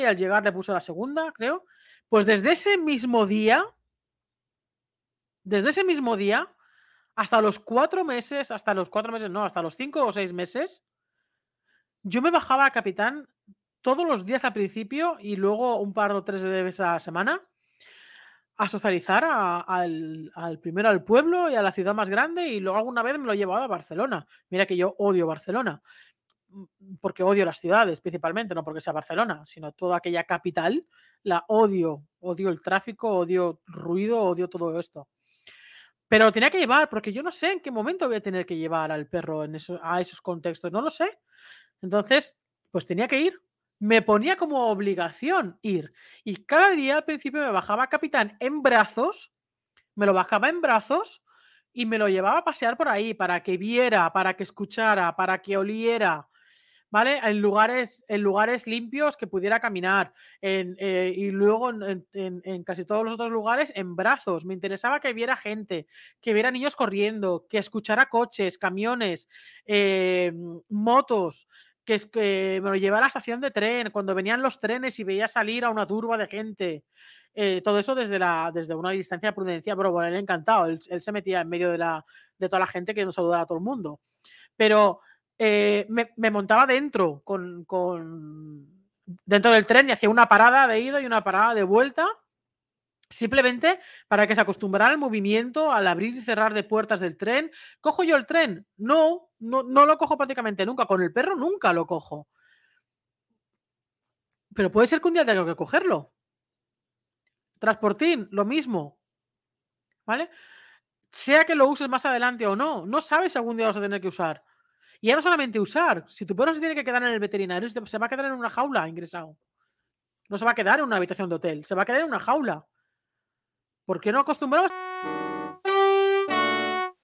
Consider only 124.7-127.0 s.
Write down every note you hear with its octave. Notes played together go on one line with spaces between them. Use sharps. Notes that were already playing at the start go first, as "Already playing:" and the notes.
Already playing: F#4
F#2 D#3 G3 D4
G4
A#2 A3 D4 F#4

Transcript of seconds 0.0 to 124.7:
al llegar le puse la segunda, creo. Pues desde ese mismo día, desde ese mismo día, hasta los cuatro meses, hasta los cuatro meses, no, hasta los cinco o seis meses, yo me bajaba a Capitán todos los días al principio y luego un par o tres veces a la semana a socializar al, primero al pueblo y a la ciudad más grande y luego alguna vez me lo llevaba a Barcelona. Mira que yo odio Barcelona, mm, porque odio las ciudades principalmente, no porque sea Barcelona, sino toda aquella capital, la odio, odio el tráfico, odio ruido, odio todo esto. Pero lo tenía que llevar, porque yo no sé en qué momento voy a tener que llevar al perro en a esos contextos, no lo sé. Entonces, pues tenía que ir. Me ponía como obligación ir. Y cada día al principio me bajaba capitán en brazos, me lo bajaba en brazos y me lo llevaba a pasear por ahí para que viera, para que escuchara, para que oliera. ¿Vale? En lugares, en lugares limpios que pudiera caminar. Eh, y luego en, casi todos los otros lugares en brazos. Me interesaba que viera gente, que viera niños corriendo, que escuchara coches, camiones, eh, motos, que es que me lo llevé a la estación de tren, cuando venían los trenes y veía salir a una turba de gente. Eh, todo eso desde, la, desde una distancia de prudencia, pero bueno, él encantado. Él, se metía en medio de, la, de toda la gente que nos saludaba a todo el mundo. Pero eh, me, montaba dentro, con, con, dentro del tren y hacía una parada de ida y una parada de vuelta Simplemente para que se acostumbrara al movimiento, al abrir y cerrar de puertas del tren. ¿Cojo yo el tren? No, no, no lo cojo prácticamente nunca. Con el perro nunca lo cojo. Pero puede ser que un día tenga que cogerlo. Transportín, lo mismo. ¿Vale? Sea que lo uses más adelante o no, no sabes si algún día vas a tener que usar. Y ya no solamente usar, si tu perro se tiene que quedar en el veterinario, se va a quedar en una jaula ingresado. No se va a quedar en una habitación de hotel, se va a quedar en una jaula. ¿Por qué no acostumbramos